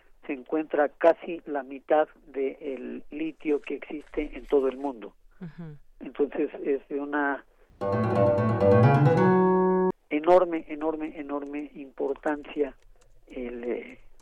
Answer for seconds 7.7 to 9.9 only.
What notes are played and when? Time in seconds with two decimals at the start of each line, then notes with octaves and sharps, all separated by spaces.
7.81 G2
7.92 A2
8.04 F#2
8.10 A2
8.15 G2
8.26 G2
8.38 A2
8.49 F#2
8.60 G2
8.71 A2
8.83 C#3
8.94 D3
9.05 E3
9.17 F#3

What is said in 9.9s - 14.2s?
enorme, enorme, enorme importancia el, eh,